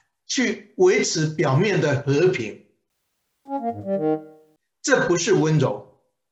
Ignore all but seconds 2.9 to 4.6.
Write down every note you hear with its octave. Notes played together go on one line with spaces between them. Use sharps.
C#4
A#3
G#2
G3
D#3